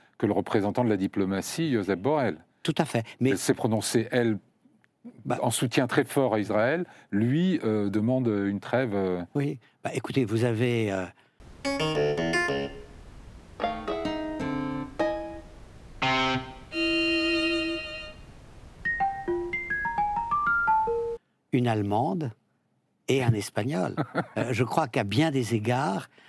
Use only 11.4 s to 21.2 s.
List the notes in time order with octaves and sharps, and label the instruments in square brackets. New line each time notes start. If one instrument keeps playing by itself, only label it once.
[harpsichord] C#4
D#3
D2
E2
F4
C#2
[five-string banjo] D#3 A3 F5
[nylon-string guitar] E4 [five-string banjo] G#4 E5 F#5
[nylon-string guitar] D#4
D3 C4
[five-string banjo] E4 D#5 [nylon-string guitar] G#5
[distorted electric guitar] C3
[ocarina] E4 [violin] D#5 F6
[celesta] A#6
G5
F4
C7
G#6
A#5
G#5
A#5
D6
F6
A5
A#4